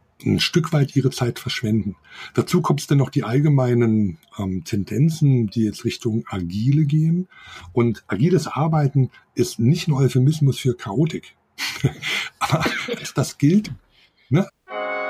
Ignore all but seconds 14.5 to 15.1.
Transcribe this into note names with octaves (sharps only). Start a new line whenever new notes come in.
C#3 G#3 C4 F#4 F#5